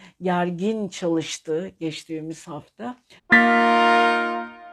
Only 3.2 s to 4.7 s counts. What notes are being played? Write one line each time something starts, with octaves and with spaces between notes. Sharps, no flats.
A#3 D#4 F4 A#4 A6 B6